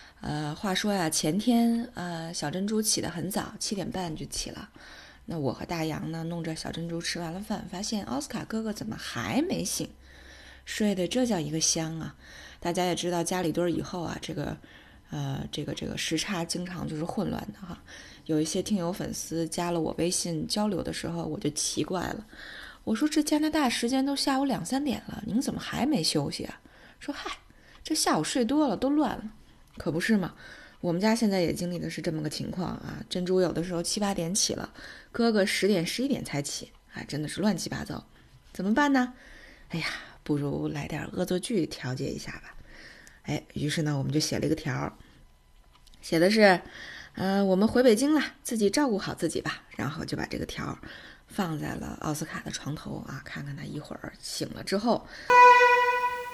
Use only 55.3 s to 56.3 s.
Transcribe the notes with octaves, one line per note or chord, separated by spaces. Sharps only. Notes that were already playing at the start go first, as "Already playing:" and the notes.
Already playing: B4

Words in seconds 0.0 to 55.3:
呃，话说呀，前天呃，小珍珠起得很早，七点半就起了。那我和大洋呢，弄着小珍珠吃完了饭，发现奥斯卡哥哥怎么还没醒？睡得这叫一个香啊！大家也知道，家里堆儿以后啊，这个。呃，这个这个时差经常就是混乱的哈。有一些听友粉丝加了我微信交流的时候，我就奇怪了。我说这加拿大时间都下午两三点了，您怎么还没休息啊？说嗨，这下午睡多了都乱了，可不是嘛？我们家现在也经历的是这么个情况啊。珍珠有的时候七八点起了，哥哥十点十一点才起，哎，真的是乱七八糟，怎么办呢？哎呀，不如来点恶作剧调节一下吧。哎，于是呢，我们就写了一个条儿，写的是，呃，我们回北京了，自己照顾好自己吧。然后就把这个条儿放在了奥斯卡的床头啊，看看他一会儿醒了之后，